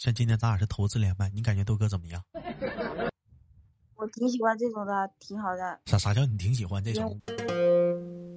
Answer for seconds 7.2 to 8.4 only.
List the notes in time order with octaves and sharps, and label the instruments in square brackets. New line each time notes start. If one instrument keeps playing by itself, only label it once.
[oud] A#3
A#3
F3